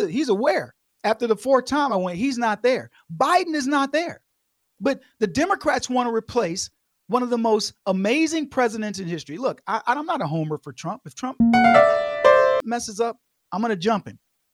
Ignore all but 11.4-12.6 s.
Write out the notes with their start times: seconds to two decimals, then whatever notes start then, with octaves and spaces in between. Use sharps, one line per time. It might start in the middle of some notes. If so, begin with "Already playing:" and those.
Already playing: A#3
11.53 F#5
11.64 F5
11.74 D5 E5
12.24 C5 D5